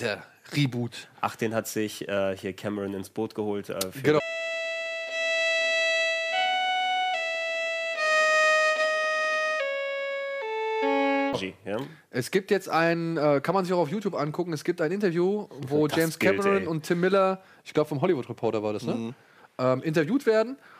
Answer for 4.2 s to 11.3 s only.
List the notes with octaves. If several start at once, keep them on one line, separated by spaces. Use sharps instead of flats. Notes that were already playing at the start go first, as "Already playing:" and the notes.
Already playing: E5
E5
F#5
E5
D#5
D#5
C#5
A4
C#4